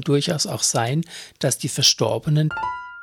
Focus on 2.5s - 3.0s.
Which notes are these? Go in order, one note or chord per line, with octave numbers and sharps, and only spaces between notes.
F6
A5
B5